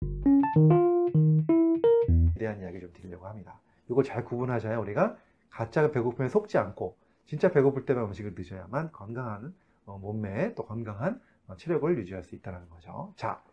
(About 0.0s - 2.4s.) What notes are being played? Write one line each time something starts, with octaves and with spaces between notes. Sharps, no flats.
G1
C#4
A5
D#3
F4
D#3
E4
A#4
E2